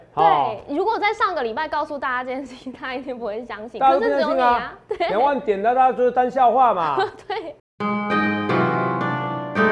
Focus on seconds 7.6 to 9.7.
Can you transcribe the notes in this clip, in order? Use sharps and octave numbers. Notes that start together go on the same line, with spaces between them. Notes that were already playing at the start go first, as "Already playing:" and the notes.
G#3
G#2 D#5 G5
C3 E3 F#3 F4
D4
G#3 A3 D#4 G4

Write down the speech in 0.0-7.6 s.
对。如果在上个礼拜告诉大家这件事情，他一定不会相信。可是只有你啊！两万点的大家就是当笑话嘛？对。